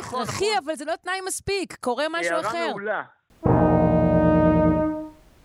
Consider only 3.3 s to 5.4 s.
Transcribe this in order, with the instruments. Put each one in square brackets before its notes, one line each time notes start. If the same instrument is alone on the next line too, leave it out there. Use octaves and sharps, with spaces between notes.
[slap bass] E1 A#1 [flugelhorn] D#4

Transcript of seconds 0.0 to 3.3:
נכון, הכרחי, נכון. אבל זה לא תנאי מספיק, קורה משהו הערה אחר. מעולה,